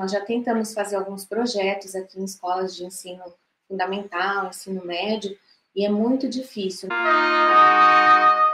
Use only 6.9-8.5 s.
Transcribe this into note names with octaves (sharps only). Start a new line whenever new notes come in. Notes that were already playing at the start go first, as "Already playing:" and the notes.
Already playing: A#3 F4
D#4 D#5
G#3 D#4 F#4